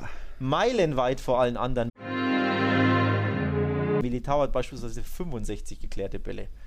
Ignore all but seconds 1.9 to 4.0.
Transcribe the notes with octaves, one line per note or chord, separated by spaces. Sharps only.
G#2 D#3 G3 C4 F4
F2 D3 G#3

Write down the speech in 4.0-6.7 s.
Militao hat beispielsweise 65 geklärte Bälle.